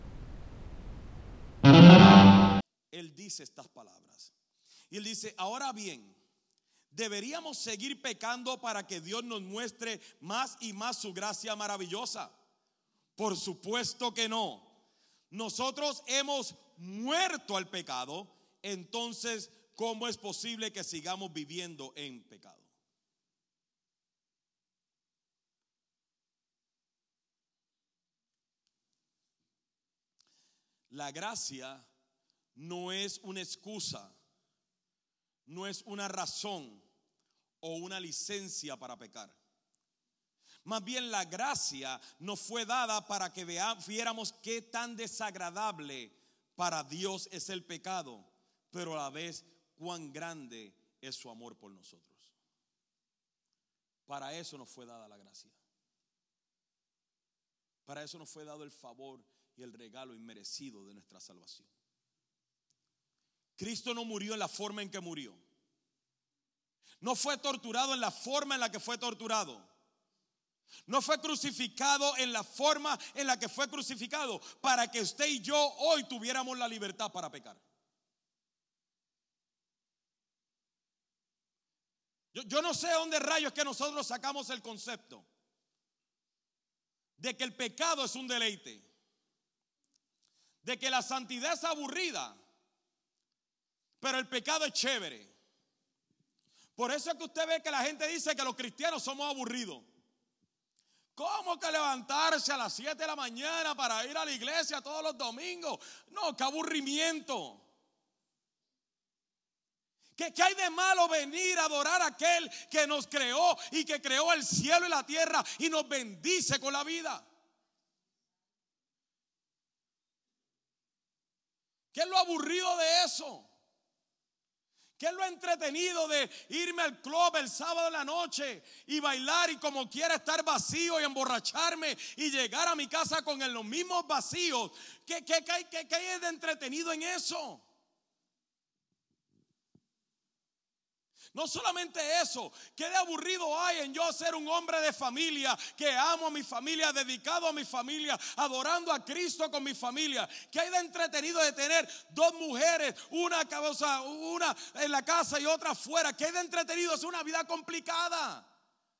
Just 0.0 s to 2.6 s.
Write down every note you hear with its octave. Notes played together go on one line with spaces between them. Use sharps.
C#3
E3
F3
F#3
G2